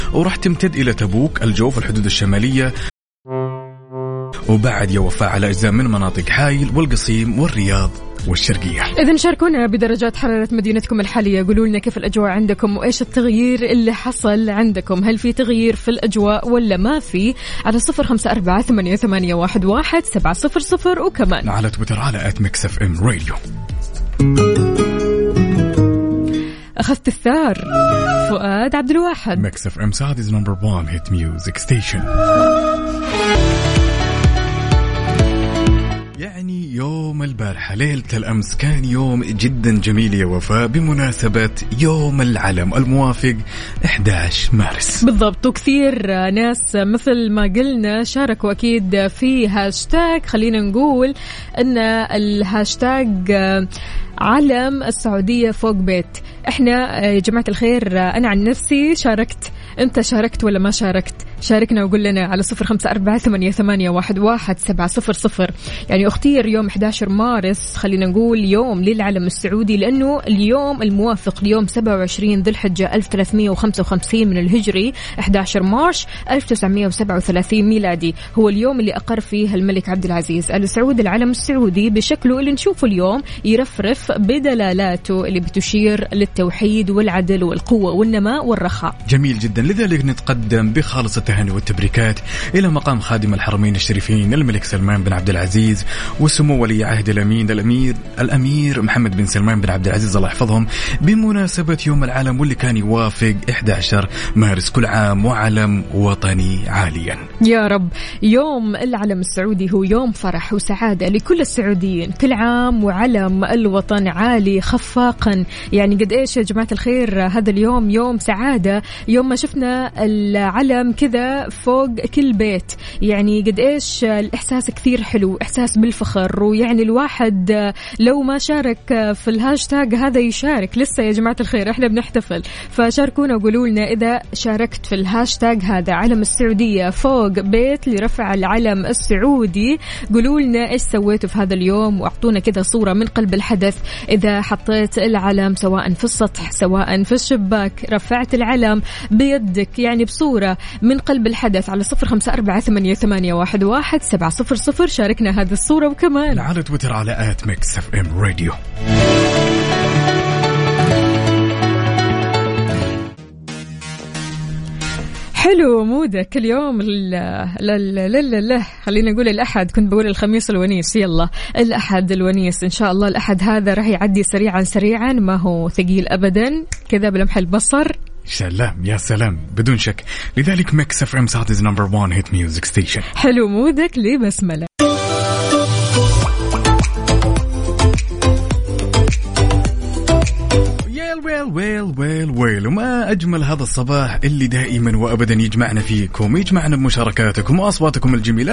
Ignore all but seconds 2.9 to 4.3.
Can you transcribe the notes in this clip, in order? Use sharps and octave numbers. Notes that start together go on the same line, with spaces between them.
C3
C3